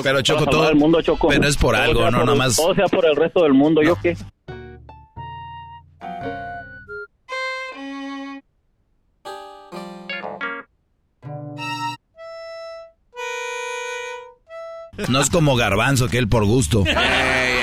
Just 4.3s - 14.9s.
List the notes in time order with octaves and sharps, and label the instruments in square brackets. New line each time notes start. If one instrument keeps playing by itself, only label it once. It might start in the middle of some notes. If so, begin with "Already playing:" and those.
[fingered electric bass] D2 A#2 D3 [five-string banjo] A#3 F#4
[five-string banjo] A5
[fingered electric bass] F2 B2 D3 [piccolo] A#5
[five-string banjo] F3 F#3 B3 [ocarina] F5 [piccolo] G5
[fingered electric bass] D#1 G2 C3 [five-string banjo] C4 C#4 A#4 [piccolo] F#6
[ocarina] G#4 [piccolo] F6
[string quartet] C5
C#4
[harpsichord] D4 G4 G#4
F3 G3 D5
[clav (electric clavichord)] F4 C#5
D2 G#2
A#3 C#4
[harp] B2 D3
[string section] A#5 E6
[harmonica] E5
A#4 B4
E5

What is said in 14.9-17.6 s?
No es como Garbanzo que él por gusto.